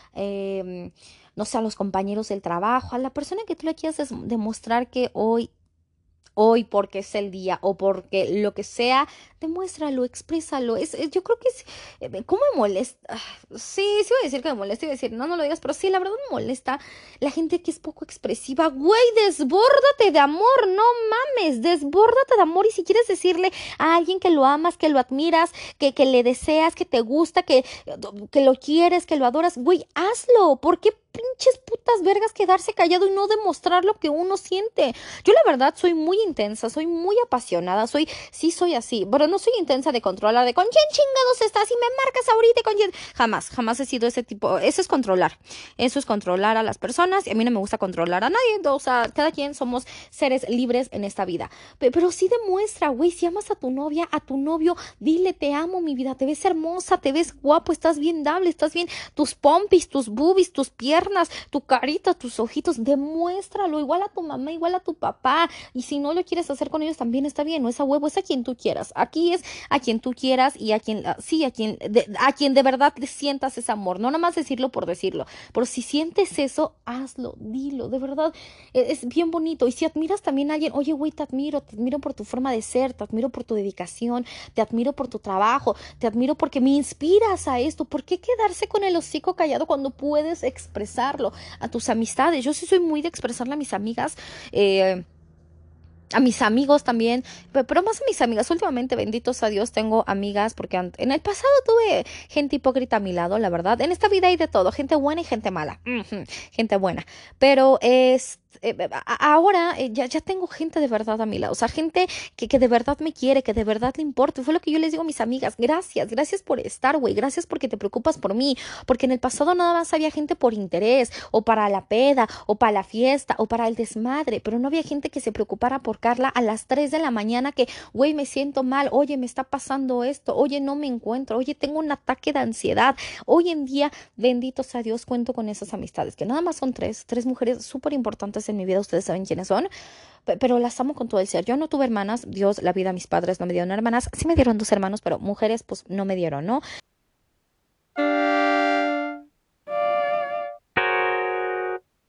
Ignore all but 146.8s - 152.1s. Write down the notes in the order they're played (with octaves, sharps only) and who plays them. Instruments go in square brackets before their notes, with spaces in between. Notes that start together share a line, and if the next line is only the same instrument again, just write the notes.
[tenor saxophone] D4 [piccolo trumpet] G4 [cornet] F5
[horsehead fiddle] D5 F5
[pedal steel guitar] F#4 G#4 A#4 C5 C#5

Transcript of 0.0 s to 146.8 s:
eh, no sé, a los compañeros del trabajo, a la persona que tú le quieras demostrar que hoy hoy porque es el día o porque lo que sea, demuéstralo, exprésalo. Es, yo creo que es, eh, ¿cómo me molesta? Ah, sí, sí voy a decir que me molesta, y decir, no, no lo digas, pero sí, la verdad me molesta la gente que es poco expresiva. Güey, desbórdate de amor, no mames, desbórdate de amor y si quieres decirle a alguien que lo amas, que lo admiras, que, que le deseas, que te gusta, que, que lo quieres, que lo adoras, güey, hazlo. ¿Por qué pinches putas vergas quedarse callado y no demostrar lo que uno siente. Yo la verdad soy muy intensa, soy muy apasionada, soy, sí soy así, pero no soy intensa de controlar, de con quién chingados estás y me marcas ahorita con quién. Jamás, jamás he sido ese tipo, eso es controlar, eso es controlar a las personas y a mí no me gusta controlar a nadie, o sea, cada quien somos seres libres en esta vida. Pero sí demuestra, güey, si amas a tu novia, a tu novio, dile te amo mi vida, te ves hermosa, te ves guapo, estás bien dable, estás bien, tus pompis, tus boobies, tus piernas, tu carita, tus ojitos, demuéstralo, igual a tu mamá, igual a tu papá. Y si no lo quieres hacer con ellos, también está bien, no es a huevo, es a quien tú quieras. Aquí es a quien tú quieras y a quien, ah, sí, a quien, de, a quien de verdad le sientas ese amor, no nada más decirlo por decirlo. Pero si sientes eso, hazlo, dilo, de verdad, e, es, bien bonito. Y si admiras también a alguien, oye, güey, te admiro, te admiro por tu forma de ser, te admiro por tu dedicación, te admiro por tu trabajo, te admiro porque me inspiras a esto. ¿Por qué quedarse con el hocico callado cuando puedes expresar? A tus amistades. Yo sí soy muy de expresarle a mis amigas. Eh, a mis amigos también, pero más a mis amigas. Últimamente, benditos a Dios, tengo amigas porque en el pasado tuve gente hipócrita a mi lado, la verdad. En esta vida hay de todo, gente buena y gente mala. Gente buena. Pero este eh, ahora eh, ya, ya tengo gente de verdad a mi lado, o sea, gente que, que de verdad me quiere, que de verdad le importa. Fue lo que yo les digo a mis amigas, gracias, gracias por estar, güey, gracias porque te preocupas por mí, porque en el pasado nada más había gente por interés, o para la peda, o para la fiesta, o para el desmadre, pero no había gente que se preocupara por Carla a las 3 de la mañana que, güey, me siento mal, oye, me está pasando esto, oye, no me encuentro, oye, tengo un ataque de ansiedad. Hoy en día, benditos a Dios, cuento con esas amistades, que nada más son tres, tres mujeres súper importantes en mi vida, ustedes saben quiénes son pero las amo con todo el ser. Yo no tuve hermanas, Dios, la vida, mis padres no me dieron hermanas, sí me dieron dos hermanos, pero mujeres pues no me dieron, ¿no?